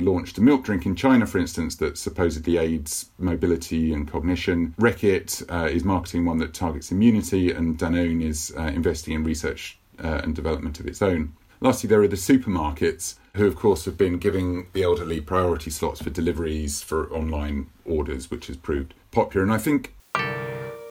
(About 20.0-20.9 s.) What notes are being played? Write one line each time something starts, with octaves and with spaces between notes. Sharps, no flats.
G1 C2 G4 A4 A#4 D5 D6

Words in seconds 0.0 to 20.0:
launched a milk drink in China, for instance, that supposedly aids mobility and cognition. Reckitt uh, is marketing one that targets immunity, and Danone is uh, investing in research uh, and development of its own. Lastly, there are the supermarkets, who, of course, have been giving the elderly priority slots for deliveries for online orders, which has proved popular. And I think,